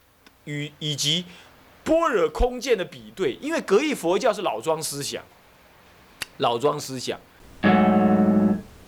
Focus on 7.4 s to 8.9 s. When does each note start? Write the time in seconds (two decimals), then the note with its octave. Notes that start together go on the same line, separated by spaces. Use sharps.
7.64 G#2 F#3 A3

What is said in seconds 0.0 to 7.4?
与以及般若空见的比对，因为格义佛教是老庄思想，老庄思想